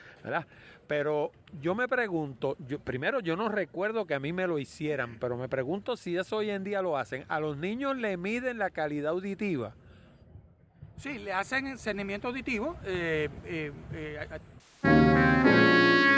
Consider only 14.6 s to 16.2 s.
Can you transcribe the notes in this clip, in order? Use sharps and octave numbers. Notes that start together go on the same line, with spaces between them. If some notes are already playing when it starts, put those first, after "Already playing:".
D#2 C#3 F#3 A#3 C#4 D#4
C4
A#2 F3 G#3 B3 C#4 D4